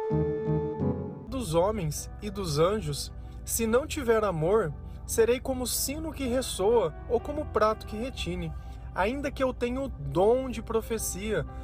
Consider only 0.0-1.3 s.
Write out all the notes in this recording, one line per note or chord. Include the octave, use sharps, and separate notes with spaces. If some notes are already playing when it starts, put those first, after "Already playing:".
Already playing: A4
D#2 D#3 A3
D#2 D#3 A3
F#2 C#3 G#3 B3